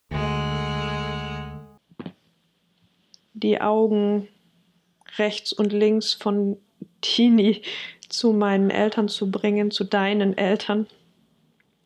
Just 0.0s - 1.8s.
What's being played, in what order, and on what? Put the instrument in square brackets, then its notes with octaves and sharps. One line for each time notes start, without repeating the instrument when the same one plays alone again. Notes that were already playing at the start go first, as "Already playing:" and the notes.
[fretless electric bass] D2 [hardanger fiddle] G#3 F#5 [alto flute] A4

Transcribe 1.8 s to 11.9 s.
die Augen rechts und links von Tini zu meinen Eltern zu bringen, zu deinen Eltern.